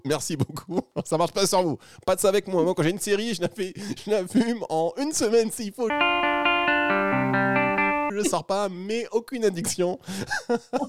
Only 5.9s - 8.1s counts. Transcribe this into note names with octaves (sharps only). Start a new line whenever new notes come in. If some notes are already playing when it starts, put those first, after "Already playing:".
Already playing: D4
F4
D4
F4
D4
G3
C3
G3
D4
D4